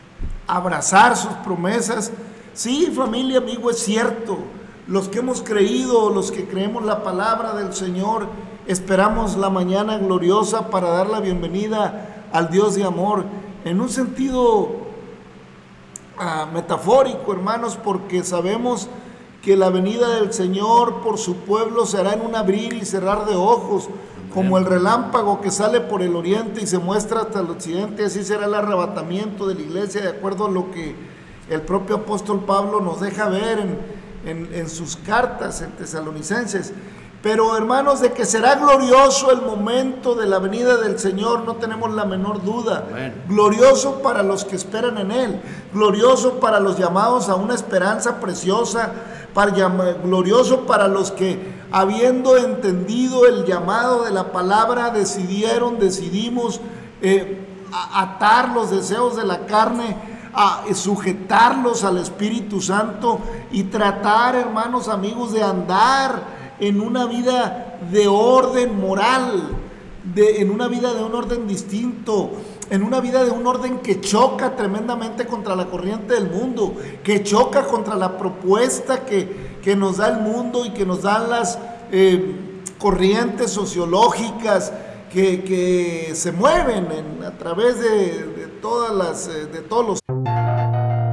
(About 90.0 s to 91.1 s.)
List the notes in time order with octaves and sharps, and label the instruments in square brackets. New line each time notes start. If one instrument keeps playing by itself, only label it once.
[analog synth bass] C3
[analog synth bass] A#2 [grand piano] F5 A5
[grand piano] F5
D#5 F#5
F5 A5
D#5 F#5
F5